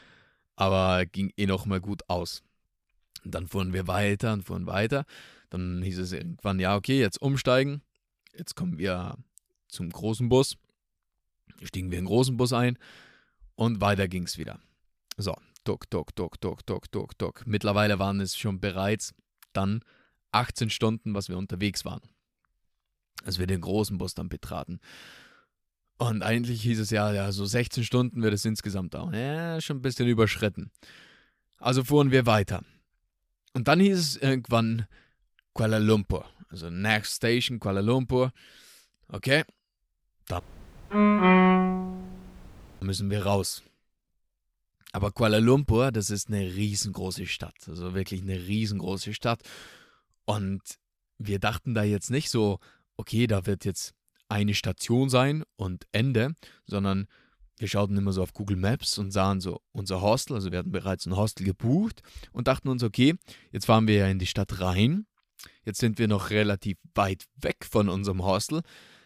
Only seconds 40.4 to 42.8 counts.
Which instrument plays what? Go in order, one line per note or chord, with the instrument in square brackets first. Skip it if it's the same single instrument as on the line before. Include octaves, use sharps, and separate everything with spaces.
[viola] G#3
F#3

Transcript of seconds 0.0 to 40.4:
Aber ging eh noch mal gut aus. Und dann fuhren wir weiter und fuhren weiter. Dann hieß es irgendwann, ja, okay, jetzt umsteigen. Jetzt kommen wir zum großen Bus. Stiegen wir in den großen Bus ein und weiter ging es wieder. So, tuk, tuk, tuk, tuk, tuk, tuk, tuk. Mittlerweile waren es schon bereits dann 18 Stunden, was wir unterwegs waren. Als wir den großen Bus dann betraten. Und eigentlich hieß es ja, ja, so 16 Stunden wird es insgesamt dauern. Ja, schon ein bisschen überschritten. Also fuhren wir weiter. Und dann hieß es irgendwann Kuala Lumpur. Also Next Station Kuala Lumpur. Okay, da